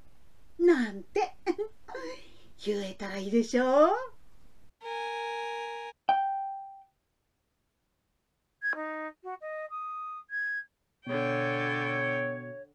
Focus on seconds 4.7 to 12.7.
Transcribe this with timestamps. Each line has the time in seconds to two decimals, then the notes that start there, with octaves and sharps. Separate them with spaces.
4.83 A#4 G#5
6.09 G5
8.62 G#6
8.75 D#4
9.23 F#4
9.41 D#5
9.70 D#6
10.30 G#6
11.06 B2 D3 C#5 G5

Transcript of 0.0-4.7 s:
なんて言えたらいいでしょう。